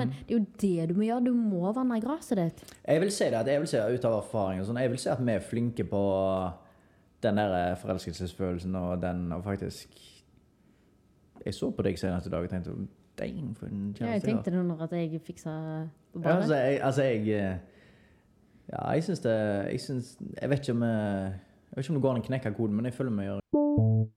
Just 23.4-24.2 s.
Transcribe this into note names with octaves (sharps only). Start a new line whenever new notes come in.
D4
A2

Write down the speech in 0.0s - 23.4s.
Men det er jo det du må gjøre. Du må vanne gresset ditt. Jeg vil si det at jeg vil si det ut av erfaring og sånn, Jeg vil si at vi er flinke på den der forelskelsesfølelsen og den og faktisk Jeg så på deg senest i dag og tenkte Dang, for en Ja, jeg tenkte det når at jeg fiksa på Ja, altså, jeg, altså, jeg eh, Ja, jeg syns det Jeg syns Jeg vet ikke om jeg, Jeg vet ikke om det går an å knekke koden, men jeg føler vi gjør